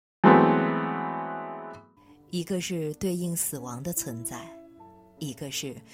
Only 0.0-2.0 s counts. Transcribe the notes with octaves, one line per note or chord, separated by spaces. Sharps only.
E3 F#3 G#3 A3 B3 C4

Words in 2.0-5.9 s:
一个是对应死亡的存在，一个是